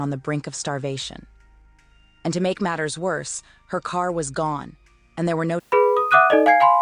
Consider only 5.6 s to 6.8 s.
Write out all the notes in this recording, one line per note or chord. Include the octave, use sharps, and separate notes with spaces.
G#4 B4 B5
D#6
E5 F#5 D6 D#6 F#6 D#7
D#4 A4 D5 D#5
F5 G#5 G#6 C7
F5 G#5 B5 C6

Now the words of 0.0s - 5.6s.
on the brink of starvation. And to make matters worse, her car was gone, and there were no